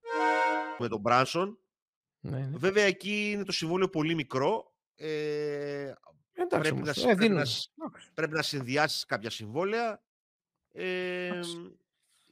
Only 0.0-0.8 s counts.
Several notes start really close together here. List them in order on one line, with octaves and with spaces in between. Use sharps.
A#4 C5 D#4 F#5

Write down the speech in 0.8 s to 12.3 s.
Με τον Μπράνσον. Ναι, ναι. Βέβαια, εκεί είναι το συμβόλαιο πολύ μικρό. Ε, Εντάξει, πρέπει, να, ε, πρέπει, να, πρέπει να συνδυάσεις κάποια συμβόλαια. Ε,